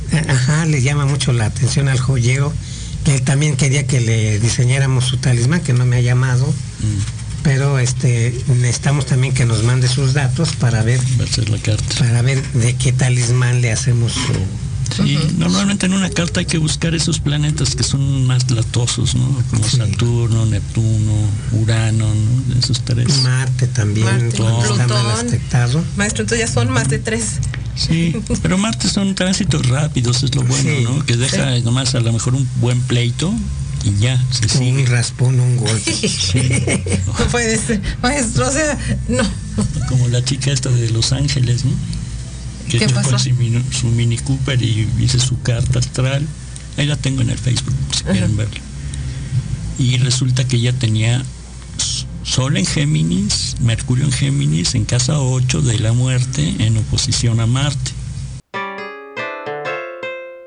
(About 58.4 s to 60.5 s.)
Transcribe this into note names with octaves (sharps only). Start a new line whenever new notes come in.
G3 C#4 D5
G#4
D4 E4 B4 C5
D3
F4 C5 C#5 E5
C5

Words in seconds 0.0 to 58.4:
Ajá, le llama mucho la atención al joyero, que él también quería que le diseñáramos su talismán, que no me ha llamado. Mm. Pero este necesitamos también que nos mande sus datos para ver la carta. para ver de qué talismán le hacemos su Sí, normalmente en una carta hay que buscar esos planetas que son más latosos, ¿no? Como Saturno, Neptuno, Urano, ¿no? Esos tres. Marte también, Marte, Plutón. Maestro, entonces ya son más de tres. Sí, pero Marte son tránsitos rápidos, es lo bueno, ¿no? Que deja nomás a lo mejor un buen pleito y ya, se sigue. Un raspón, un golpe. no puede ser, maestro, o sea, no. Como la chica esta de Los Ángeles, ¿no? que ¿Qué pasó? Su, su, Mini Cooper y hice su carta astral. Ahí la tengo en el Facebook, si quieren verla. Y resulta que ella tenía Sol en Géminis, Mercurio en Géminis, en casa 8 de la muerte, en oposición a Marte.